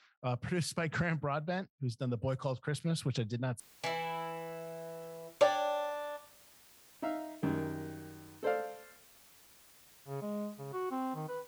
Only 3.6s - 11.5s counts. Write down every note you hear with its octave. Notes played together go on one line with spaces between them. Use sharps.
E3 E4
D4 C#5 D5 G5
D#4 E5 F5
F#2 D#3 G3
A4 C5 D5 F5
C#3
G#3
C#3
F#4
C4
D#3
B4